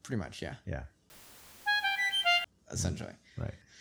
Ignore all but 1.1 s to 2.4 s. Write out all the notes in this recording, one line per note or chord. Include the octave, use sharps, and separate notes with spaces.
G#5
G5
B6
G7
F5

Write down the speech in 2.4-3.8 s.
essentially. right.